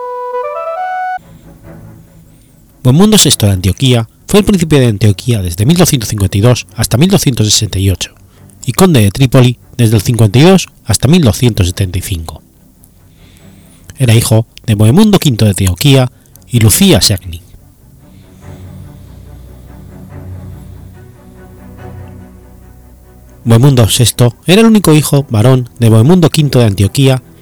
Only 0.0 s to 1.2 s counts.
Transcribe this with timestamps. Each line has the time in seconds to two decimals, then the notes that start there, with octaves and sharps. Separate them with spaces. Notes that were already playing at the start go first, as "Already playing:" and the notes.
Already playing: B4
0.33 B4
0.43 D5
0.55 E5
0.66 E5
0.76 F#5